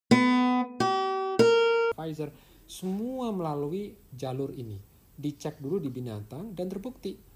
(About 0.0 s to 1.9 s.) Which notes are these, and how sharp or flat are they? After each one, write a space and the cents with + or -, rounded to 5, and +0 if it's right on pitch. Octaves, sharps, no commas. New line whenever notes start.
B3 +20
G4 -40
A#4 -15